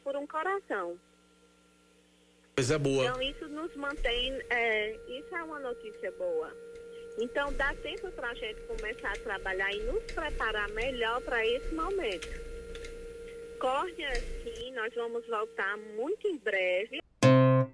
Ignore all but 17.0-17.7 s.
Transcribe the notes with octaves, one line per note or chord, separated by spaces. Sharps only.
C3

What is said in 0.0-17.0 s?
por um coração. Coisa boa. Então isso nos mantém, é, isso é uma notícia boa. Então dá tempo para a gente começar a trabalhar e nos preparar melhor para esse momento. Córnea, sim, nós vamos voltar muito em breve.